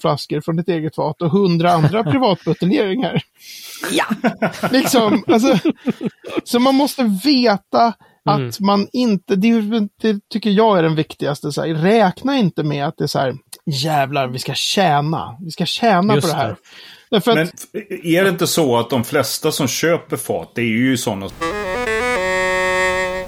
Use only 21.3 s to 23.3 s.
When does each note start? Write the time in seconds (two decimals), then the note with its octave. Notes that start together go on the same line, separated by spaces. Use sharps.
21.41 E3
21.52 G#3
21.64 F#3
21.75 B3
21.86 A3
22.00 B3
22.16 F#3